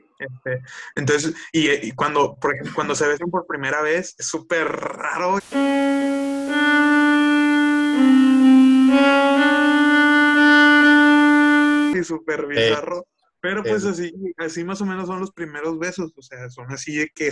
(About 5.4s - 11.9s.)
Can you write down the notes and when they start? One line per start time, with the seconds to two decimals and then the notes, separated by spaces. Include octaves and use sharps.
5.53 C#4
6.50 D4
7.94 C4
8.41 C4
8.90 C#4
9.38 D4
10.35 D4
10.83 D4